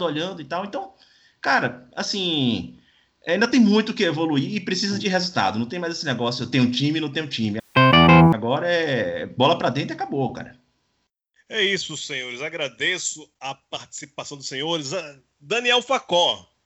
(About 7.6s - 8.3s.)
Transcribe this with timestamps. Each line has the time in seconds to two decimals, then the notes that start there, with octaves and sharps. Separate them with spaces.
7.77 C3 C5
7.93 E2 D5
8.08 E3 C5